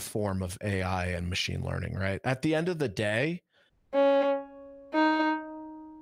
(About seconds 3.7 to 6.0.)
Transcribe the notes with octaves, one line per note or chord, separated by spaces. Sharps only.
C#4
D#4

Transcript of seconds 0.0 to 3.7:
form of AI and machine learning, right? At the end of the day,